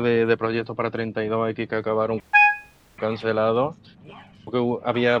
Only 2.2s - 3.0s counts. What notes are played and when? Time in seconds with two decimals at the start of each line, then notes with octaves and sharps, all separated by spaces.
2.34 G#5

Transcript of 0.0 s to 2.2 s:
de, de proyectos para 32X que acabaron